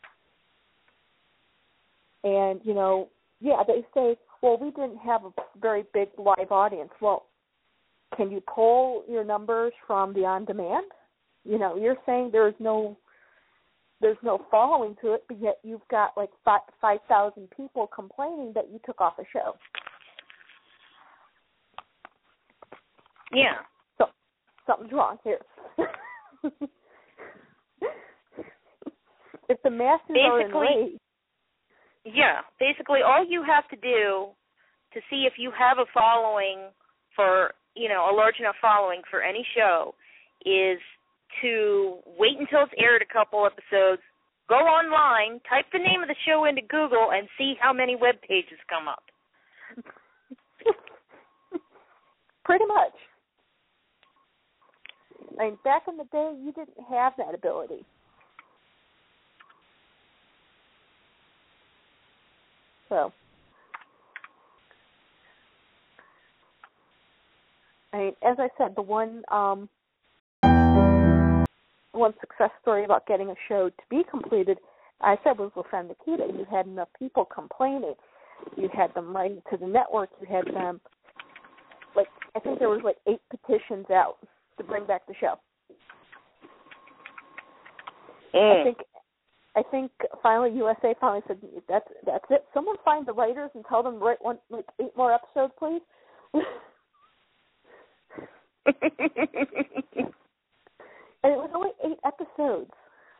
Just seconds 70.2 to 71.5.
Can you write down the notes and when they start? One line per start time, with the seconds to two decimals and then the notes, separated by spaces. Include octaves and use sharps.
70.43 E2 G5
70.74 G3
71.04 E3